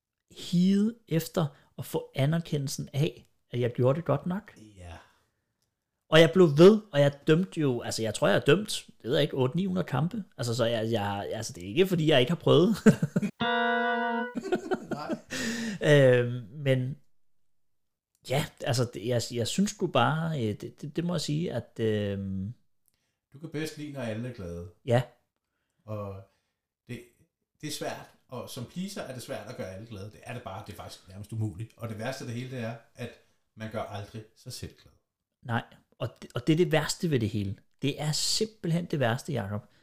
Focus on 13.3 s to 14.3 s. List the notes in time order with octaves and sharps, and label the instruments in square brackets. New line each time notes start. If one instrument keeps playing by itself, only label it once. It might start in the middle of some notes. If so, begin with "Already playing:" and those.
[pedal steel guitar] A#3 [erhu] B4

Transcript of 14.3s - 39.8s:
Nej. øhm, men ja, altså jeg, jeg synes sgu bare, øh, det, det, det må jeg sige, at øhm, Du kan bedst lide, når alle er glade. ja, Og det, det er svært. Og som pleaser er det svært at gøre alle glade. Det er det bare. Det er faktisk nærmest umuligt. Og det værste af det hele, det er, at man gør aldrig sig selv glad. nej, og det, og det er det værste ved det hele. Det er simpelthen det værste, Jacob.